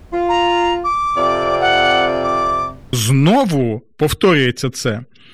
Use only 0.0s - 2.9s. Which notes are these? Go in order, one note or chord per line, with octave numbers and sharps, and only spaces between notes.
F4
A#5
D6
F2 C3 D5
F#5
D6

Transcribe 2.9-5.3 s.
знову повторюється це.